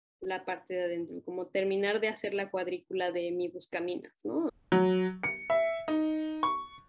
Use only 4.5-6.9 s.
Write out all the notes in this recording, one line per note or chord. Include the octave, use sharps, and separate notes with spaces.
F#3
C#7
E5
D#4
C#6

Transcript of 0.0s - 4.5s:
la parte de adentro, como terminar de hacer la cuadrícula de mi buscaminas, ¿no?